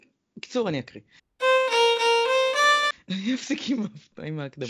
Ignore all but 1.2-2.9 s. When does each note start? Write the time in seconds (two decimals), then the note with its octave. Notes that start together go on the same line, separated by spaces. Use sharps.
1.41 C5
1.70 A#4
1.98 A#4
2.27 C5
2.55 D5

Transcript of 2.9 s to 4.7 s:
אני אפסיק עם ההקדמות.